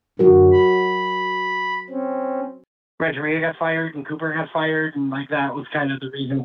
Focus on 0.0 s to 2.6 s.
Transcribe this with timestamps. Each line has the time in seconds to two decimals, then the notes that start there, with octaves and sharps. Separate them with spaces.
0.19 F#2 D3 F#3 F#4 A#4
0.52 B5
1.90 C4 C#4